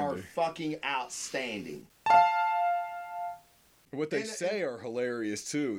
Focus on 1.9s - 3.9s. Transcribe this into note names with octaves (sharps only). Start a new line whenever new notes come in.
F5 A5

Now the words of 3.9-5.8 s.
what they And- say are hilarious too.